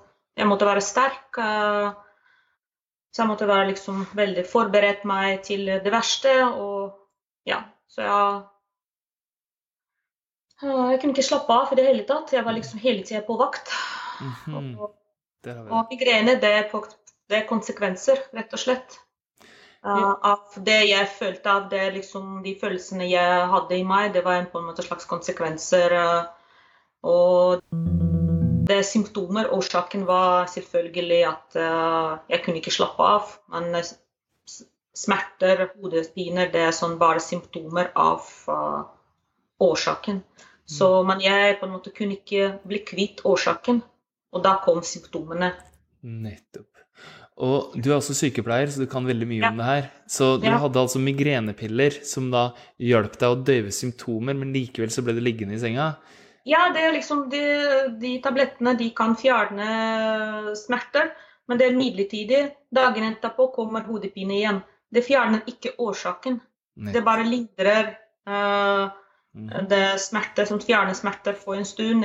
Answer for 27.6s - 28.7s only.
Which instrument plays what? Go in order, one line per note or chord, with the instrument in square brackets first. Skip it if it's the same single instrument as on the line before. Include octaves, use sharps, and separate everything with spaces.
[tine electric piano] E3
F2 F3
E3
E3
E3
A#2 A#3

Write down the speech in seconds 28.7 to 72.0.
det er symptomer. Årsaken var selvfølgelig at uh, jeg kunne ikke slappe av. Men s- smerter, hodepiner, det er sånn bare symptomer av uh, årsaken. Så, men jeg på en måte kunne ikke bli kvitt årsaken. Og da kom symptomene. Nettopp. Og du er også sykepleier, så du kan veldig mye Ja. om det her. Så du Ja. hadde altså migrenepiller som da hjalp deg å døyve symptomer, men likevel så ble du liggende i senga. Ja, det er liksom de, de tablettene de kan fjerne smerter, men det er midlertidig. Dagen etterpå kommer hodepine igjen. Det fjerner ikke årsaken. Det bare lindrer uh, mm. det er smerter som fjerner smerter for en stund.